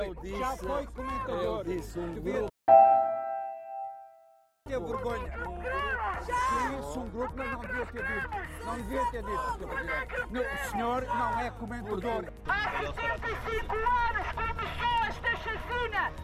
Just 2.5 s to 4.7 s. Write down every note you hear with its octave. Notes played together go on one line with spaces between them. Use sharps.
E5 G5